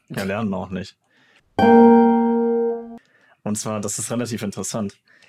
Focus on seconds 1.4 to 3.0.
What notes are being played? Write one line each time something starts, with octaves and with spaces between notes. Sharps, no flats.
A#3 G5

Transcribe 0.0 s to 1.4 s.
Ja, lernen auch nicht.